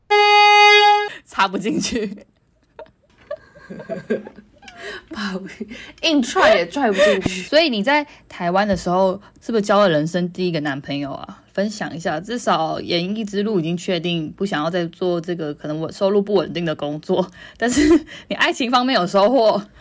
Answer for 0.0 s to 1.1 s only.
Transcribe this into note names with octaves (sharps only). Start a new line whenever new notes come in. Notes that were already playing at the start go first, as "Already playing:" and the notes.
G#4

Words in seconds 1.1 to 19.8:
插不进去。把硬踹也踹不进去。所以你在台湾的时候，是不是交了人生第一个男朋友啊？分享一下，至少演艺之路已经确定不想要再做这个可能我收入不稳定的工作，但是你爱情方面有收获，